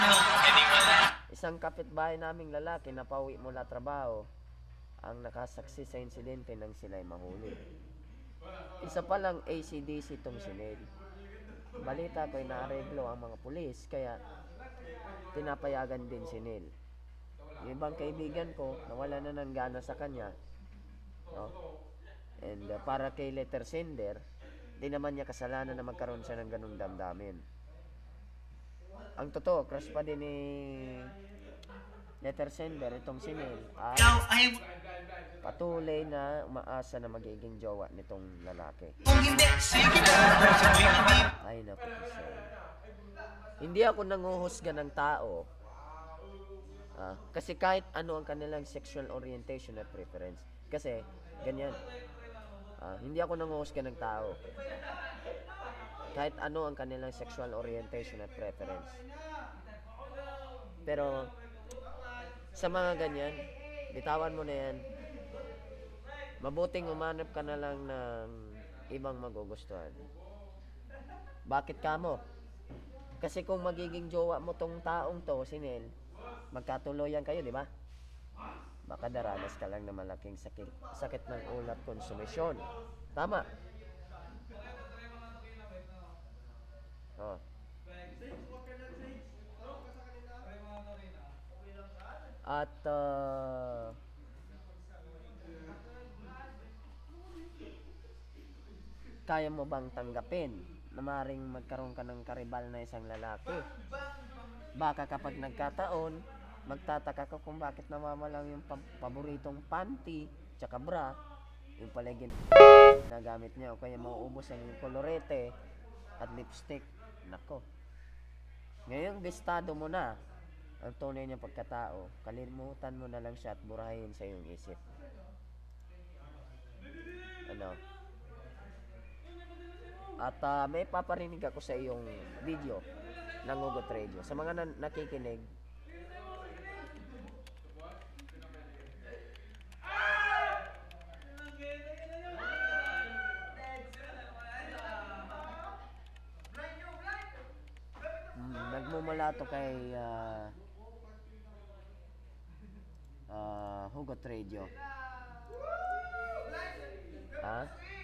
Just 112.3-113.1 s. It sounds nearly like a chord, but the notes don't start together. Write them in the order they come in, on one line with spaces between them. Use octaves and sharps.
E5 C#5 G#4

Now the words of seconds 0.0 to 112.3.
no, hindi wala. Isang kapitbahay naming lalaki na pauwi mula trabaho ang nakasaksi sa insidente nang sila'y mahuli. Isa pa lang ACDC itong si Neil. Balita ko'y naareglo ang mga pulis kaya pinapayagan din si Neil. Yung ibang kaibigan ko, nawala na ng gana sa kanya. No? And uh, para kay letter sender, di naman niya kasalanan na magkaroon siya ng ganung damdamin. Ang totoo, crush pa din ni letter sender, itong si Ikaw ay patuloy na umaasa na magiging jowa nitong lalaki. Ay, naku. Hindi ako nanguhusga ng tao. Ah, kasi kahit ano ang kanilang sexual orientation at preference. Kasi, ganyan. Ah, hindi ako nanguhusga ng tao. Kahit ano ang kanilang sexual orientation at preference. Pero, sa mga ganyan, bitawan mo na yan. Mabuting umanap ka na lang ng ibang magugustuhan. Bakit ka mo? Kasi kung magiging jowa mo tong taong to, si Nel, magkatuloyan kayo, di ba? Baka daranas ka lang na malaking sakit, sakit ng ulat konsumisyon. Tama. Oh. At uh, kaya mo bang tanggapin na maring magkaroon ka ng karibal na isang lalaki? Baka kapag nagkataon, magtataka ka kung bakit namamalang yung pa- paboritong panty tsaka bra, yung pala yung